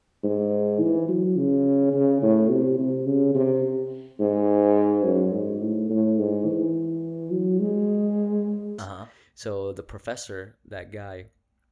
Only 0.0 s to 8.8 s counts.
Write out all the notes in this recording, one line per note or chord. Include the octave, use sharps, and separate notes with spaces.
G#2
E3
F#3
C#3
C#3
A2
C3
C3
C#3
C3
G#2
F#2
G#2
A2
A2
G#2
E3
F#3
G#3